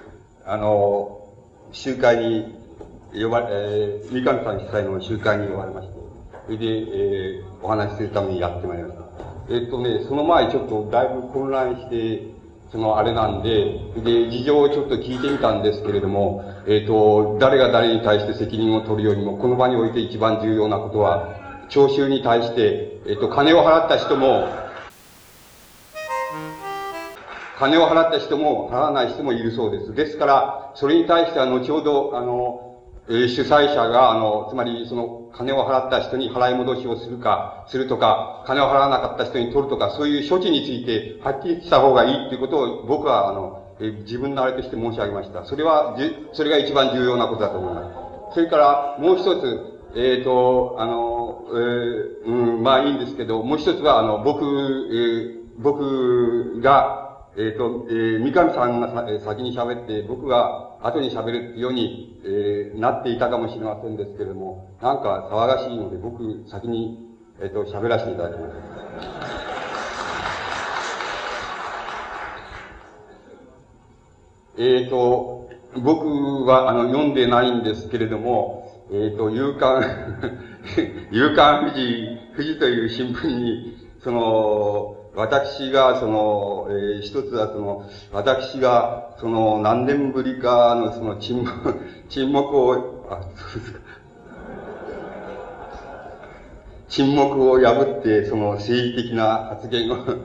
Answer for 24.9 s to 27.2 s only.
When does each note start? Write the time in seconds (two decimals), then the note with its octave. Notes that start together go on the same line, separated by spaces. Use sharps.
25.95 D#5
26.09 C5 A#5
26.31 D#3
26.59 G4
26.92 E4